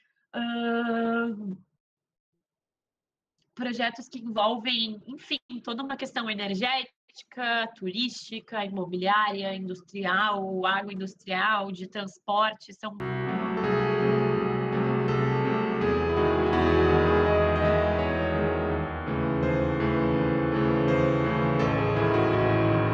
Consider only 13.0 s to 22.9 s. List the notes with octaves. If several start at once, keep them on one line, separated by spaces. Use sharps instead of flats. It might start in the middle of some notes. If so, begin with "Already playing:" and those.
Already playing: C2 F#4
C3 F#3 A3
A4
C2 G#4
C3 F#3 A3 G#4
C2
C3 F#3 A3
C2 A4
C3 F#3 A3
E2 G#4
E4
D#3 G#3 F#4
E4
E2 F#4
G#4
F#4
D#3 G#3 F#4
G#4
E2 D#5
D#5
D#3 G#3 E5
E2 C#5
D#3 G#3
D#2
C#3 E3 A3
D#2 C5
C#3 E3 A3
D#2
C#3 E3 A3
D#2 C5
C#3 E3 A3
A1 A4
G#4
G#2 D#3 E4
F#4
A1 E4
D#3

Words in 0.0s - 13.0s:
Uh, projetos que envolvem, enfim, toda uma questão energética, turística, imobiliária, industrial, agroindustrial, de transporte, são